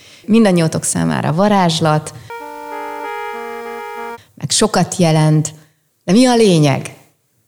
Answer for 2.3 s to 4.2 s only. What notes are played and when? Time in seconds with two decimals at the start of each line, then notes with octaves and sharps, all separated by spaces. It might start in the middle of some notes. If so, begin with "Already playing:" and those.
Already playing: A#4
2.40 D4
2.71 G#4
3.03 G#4
3.33 A#3
3.65 G#4
3.97 A#3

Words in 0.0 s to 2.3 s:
Mindannyiótok számára varázslat,